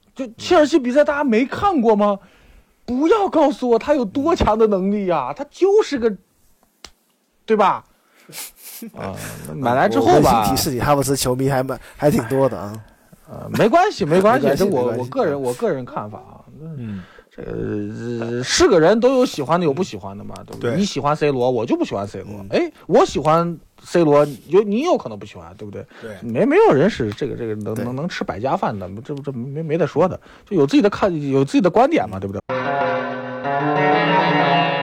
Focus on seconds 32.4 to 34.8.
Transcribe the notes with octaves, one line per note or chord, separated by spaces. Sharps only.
B2
C#3
B2
C#3
D3
D3 F#3
E3 G#3
F#3 A3
E3 G#3
D3 F#3
C#3 E3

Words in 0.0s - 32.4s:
就切尔西比赛大家没看过吗？不要告诉我他有多强的能力呀！他就是个，对吧？啊，买来之后吧，提示你，哈弗斯球迷还蛮还挺多的啊。呃，没关系，没关系，这我我个人我个人看法啊。嗯，这个 呃是个人都有喜欢的，有不喜欢的嘛，对不对你喜欢 C 罗，我就不喜欢 C 罗。嗯哎，我喜欢 C 罗，有你有可能不喜欢，对不对？对没没有人是这个这个能能能吃百家饭的，这这没没得说的，就有自己的看有自己的观点嘛，对不对？